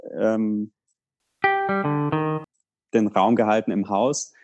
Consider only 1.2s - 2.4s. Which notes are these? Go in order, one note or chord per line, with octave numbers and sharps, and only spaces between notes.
G4
G3
D3
D#3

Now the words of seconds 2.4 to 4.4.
den Raum gehalten im Haus.